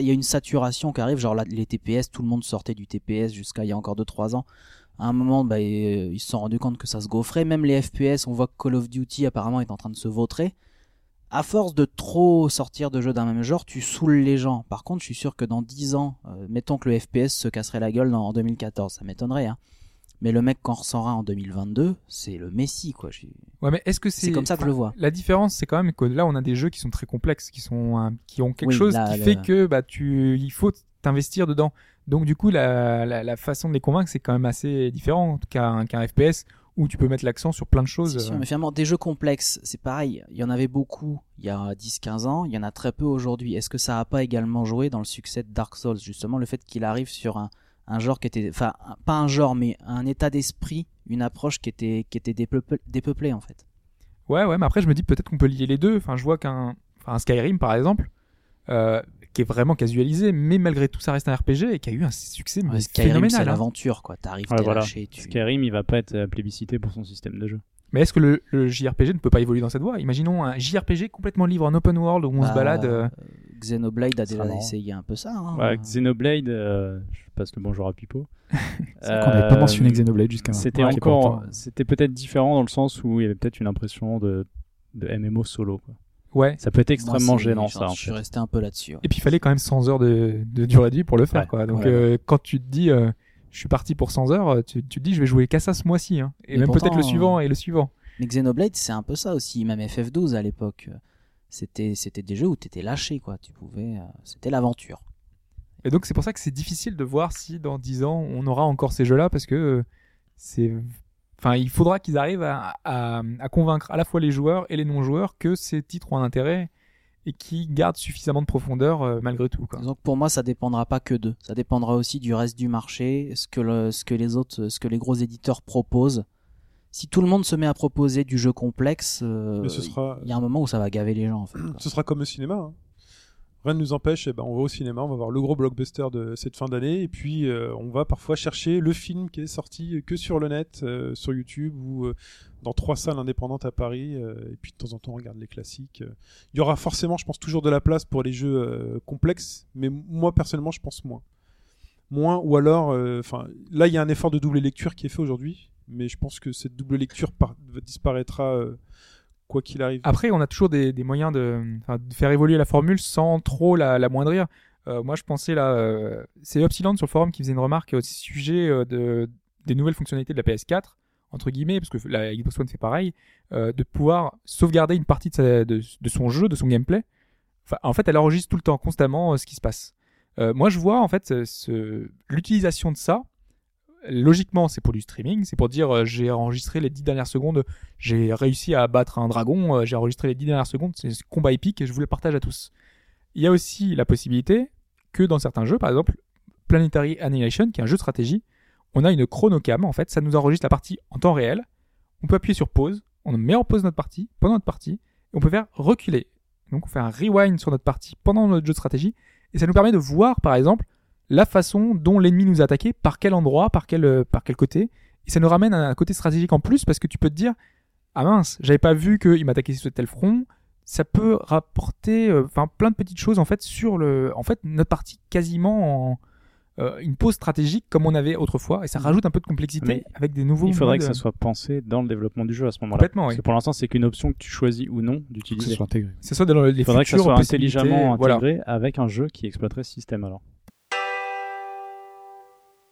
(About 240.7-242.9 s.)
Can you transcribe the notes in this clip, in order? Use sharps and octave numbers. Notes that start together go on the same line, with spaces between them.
G4 B4 D5 E6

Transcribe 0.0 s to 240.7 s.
Il y a une saturation qui arrive. Genre là, les TPS, tout le monde sortait du TPS jusqu'à il y a encore 2-3 ans. À un moment, bah, euh, ils se sont rendus compte que ça se gaufrait. Même les FPS, on voit que Call of Duty apparemment est en train de se vautrer. À force de trop sortir de jeux d'un même genre, tu saoules les gens. Par contre, je suis sûr que dans 10 ans, euh, mettons que le FPS se casserait la gueule en 2014, ça m'étonnerait. Hein. Mais le mec qu'en ressort un en 2022, c'est le Messi, quoi. Ouais, mais est-ce que c'est comme ça que je le vois. La différence, c'est quand même que là, on a des jeux qui sont très complexes, qui sont qui ont quelque Oui, chose là, qui le- fait que bah tu, il faut t'investir dedans. Donc du coup, la, la, la façon de les convaincre, c'est quand même assez différent qu'un qu'un FPS où tu peux mettre l'accent sur plein de choses. Sûr, mais finalement, des jeux complexes, c'est pareil. Il y en avait beaucoup il y a 10-15 ans, il y en a très peu aujourd'hui. Est-ce que ça a pas également joué dans le succès de Dark Souls? Justement, le fait qu'il arrive sur un, un genre qui était, enfin, pas un genre, mais un état d'esprit, une approche qui était, qui était dépeuplée, dépeuplée en fait. Ouais, ouais, mais après, je me dis peut-être qu'on peut lier les deux. Enfin, je vois qu'un enfin, un Skyrim, par exemple, euh, qui est vraiment casualisé, mais malgré tout, ça reste un RPG et qui a eu un succès mais Ouais, Skyrim, c'est phénoménal. hein. l'aventure, quoi. T'arrives, Ouais, t'es voilà. lâché, tu... Skyrim, il va pas être plébiscité pour son système de jeu. Mais est-ce que le, le JRPG ne peut pas évoluer dans cette voie? Imaginons un JRPG complètement libre en open world où on se Bah, balade. euh, Xenoblade a déjà essayé un peu ça. Hein. Ouais, Xenoblade, euh, je passe le bonjour à Pipo. C'est qu'on n'avait pas Euh, mentionné Xenoblade jusqu'à maintenant. C'était Ouais, encore, c'était peut-être différent dans le sens où il y avait peut-être une impression de, de MMO solo. Quoi. Ouais. Ça peut être extrêmement gênant ça. En Je suis fait. resté un peu là-dessus. ouais. Et puis il fallait quand même 100 heures de, de durée de vie pour le faire, Ouais, quoi. Donc ouais. euh, quand tu te dis, euh, je suis parti pour 100 heures, tu, tu te dis, je vais jouer qu'à ça ce mois-ci, hein. et Et même peut-être le suivant et le suivant. Mais Xenoblade, c'est un peu ça aussi. Même FF12 à l'époque, euh, c'était c'était des jeux où t'étais lâché, quoi. Tu pouvais, euh, c'était l'aventure. Et donc c'est pour ça que c'est difficile de voir si dans 10 ans on aura encore ces jeux-là parce que euh, c'est, enfin, il faudra qu'ils arrivent à, à, à convaincre à la fois les joueurs et les non-joueurs que ces titres ont un intérêt et qui gardent suffisamment de profondeur euh, malgré tout, quoi. Donc pour moi, ça dépendra pas que d'eux. Ça dépendra aussi du reste du marché, ce que le, ce que les autres, ce que les gros éditeurs proposent. Si tout le monde se met à proposer du jeu complexe, euh, sera, il y a un moment où ça va gaver les gens, en fait. quoi. ce sera comme le cinéma. hein. rien ne nous empêche, eh ben, on va au cinéma, on va voir le gros blockbuster de cette fin d'année, et puis euh, on va parfois chercher le film qui est sorti que sur le net, euh, sur YouTube ou euh, dans trois salles indépendantes à Paris, euh, et puis de temps en temps on regarde les classiques. euh. Il y aura forcément, je pense, toujours de la place pour les jeux euh, complexes, mais moi personnellement, je pense moins. Moins, ou alors, euh, enfin, là il y a un effort de double lecture qui est fait aujourd'hui, mais je pense que cette double lecture par- disparaîtra euh, quoi qu'il arrive. Après, on a toujours des, moyens de, faire évoluer la formule sans trop la, la. Euh, moi, je pensais là, euh, c'est Upsilon sur le forum qui faisait une remarque au sujet euh, de, des nouvelles fonctionnalités de la PS4, entre guillemets, parce que la Xbox One fait pareil, de pouvoir sauvegarder une partie de, son jeu, de son gameplay. En fait, elle enregistre tout le temps, constamment, ce qui se passe. Moi, je vois en fait l'utilisation de ça. Logiquement, c'est pour du streaming, c'est pour dire euh, j'ai enregistré les dix dernières secondes j'ai réussi à battre un dragon, euh, j'ai enregistré les 10 dernières secondes, c'est un combat épique et je vous le partage à tous. Il y a aussi la possibilité que dans certains jeux, par exemple Planetary Annihilation, qui est un jeu de stratégie, on a une chronocam, en fait, ça nous enregistre la partie en temps réel, on peut appuyer sur pause, on met en pause notre partie, pendant notre partie, et on peut faire reculer. Donc on fait un rewind sur notre partie pendant notre jeu de stratégie, et ça nous permet de voir, par exemple, la façon dont l'ennemi nous a attaqué, par quel endroit, par quel, euh, par quel côté, et ça nous ramène à un côté stratégique en plus, parce que tu peux te dire, ah mince, j'avais pas vu qu'il m'attaquait sur tel front. Ça peut rapporter, euh, enfin, plein de petites choses en fait sur le, en fait, notre partie quasiment en euh, une pause stratégique comme on avait autrefois, et ça rajoute un peu de complexité Mais avec des nouveaux. Il faudrait que ça soit pensé dans le développement du jeu à ce moment-là. Complètement, Parce oui. que pour l'instant, c'est qu'une option que tu choisis ou non Que ce d'utiliser. soit intégré. C'est ça dans les Il faudrait que ça soit intelligemment voilà. intégré avec un jeu qui exploiterait ce système alors.